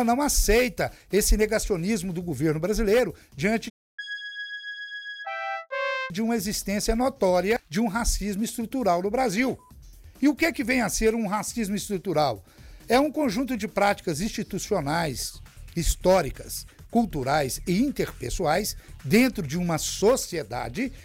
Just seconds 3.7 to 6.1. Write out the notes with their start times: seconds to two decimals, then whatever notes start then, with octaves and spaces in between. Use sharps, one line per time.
3.98 G#6
5.27 E5 G5
5.72 C5 C#5